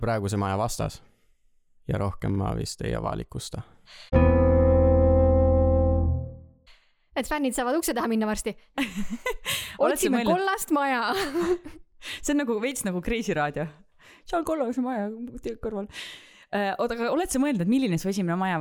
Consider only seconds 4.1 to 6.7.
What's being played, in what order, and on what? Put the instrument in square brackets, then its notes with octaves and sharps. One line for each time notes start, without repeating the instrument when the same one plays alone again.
[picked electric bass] E1 E2 B3 [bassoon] C4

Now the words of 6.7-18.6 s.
et fännid saavad ukse taha minna varsti. Otsime mõelnud- kollast maja. see on nagu veits nagu Kreisi raadio. seal kollase maja kõrval. oota, aga oled sa mõelnud, et milline su esimene maja